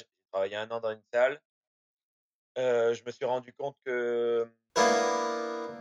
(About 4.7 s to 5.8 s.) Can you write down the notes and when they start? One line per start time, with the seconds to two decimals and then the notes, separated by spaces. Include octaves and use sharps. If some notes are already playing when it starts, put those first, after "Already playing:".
4.76 A#3 B3 D4 E4 A#4 B4